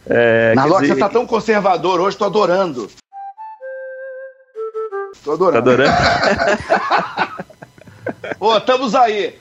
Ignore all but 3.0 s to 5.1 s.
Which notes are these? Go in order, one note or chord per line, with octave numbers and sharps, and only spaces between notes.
G5
A5
C5
A4
A4
G4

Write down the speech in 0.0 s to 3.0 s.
É, Na dizer... você tá tão conservador hoje, tô adorando.